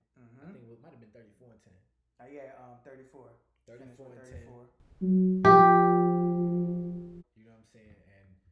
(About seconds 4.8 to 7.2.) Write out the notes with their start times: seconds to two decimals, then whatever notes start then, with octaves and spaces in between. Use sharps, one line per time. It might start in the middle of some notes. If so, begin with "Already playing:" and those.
5.02 F#3
5.45 F3 G4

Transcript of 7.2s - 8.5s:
You know what I'm saying? And